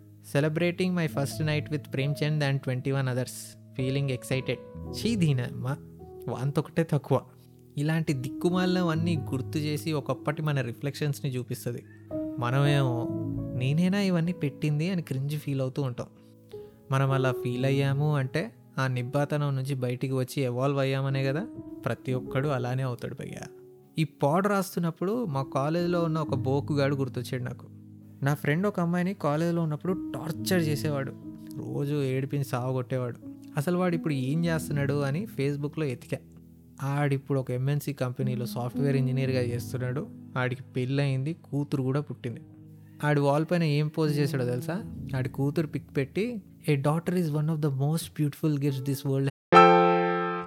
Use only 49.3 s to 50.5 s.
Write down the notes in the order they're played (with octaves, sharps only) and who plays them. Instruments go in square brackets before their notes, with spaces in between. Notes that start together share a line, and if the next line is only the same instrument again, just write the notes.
[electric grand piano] F3 A4 G5 E6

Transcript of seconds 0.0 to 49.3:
Celebrating my first night with Prem Chand and twenty one others feeling excited చీ దీనమ్మా వాంతొకటే తక్కువ. ఇలాంటి దిక్కుమాలవన్నీ గుర్తు చేసి ఒకప్పటి మన రిఫ్లెక్షన్స్ని చూపిస్తుంది. మనమేమో నేనేనా ఇవన్నీ పెట్టింది అని క్రింజ్ ఫీల్ అవుతూ ఉంటాం. మనం అలా ఫీల్ అయ్యాము అంటే ఆ నిబ్బాతనం నుంచి బయటికి వచ్చి ఎవాల్వ్ అయ్యామనే కదా? ప్రతి ఒక్కడు అలానే అవుతాడు భయ్యా. ఈ పాడ్ రాస్తున్నప్పుడు మా కాలేజీలో ఉన్న ఒక బోకుగాడు గుర్తొచ్చాడు నాకు. నా ఫ్రెండ్ ఒక అమ్మాయిని కాలేజీలో ఉన్నప్పుడు టార్చర్ చేసేవాడు. రోజు ఏడిపిని సావగొట్టేవాడు. అసలు వాడు ఇప్పుడు ఏం చేస్తున్నాడు అని ఫేస్బుక్లో ఎతికా. ఆడిప్పుడు ఒక ఎంఎన్సీ కంపెనీలో సాఫ్ట్వేర్ ఇంజనీర్గా చేస్తున్నాడు. ఆడికి పెళ్ళయింది కూతురు కూడా పుట్టింది. ఆడి వాల్ పైన ఏం పోజ్ చేశాడో తెలుసా? ఆడి కూతురు పిక్ పెట్టి a daughter is one of the most beautiful gifts this world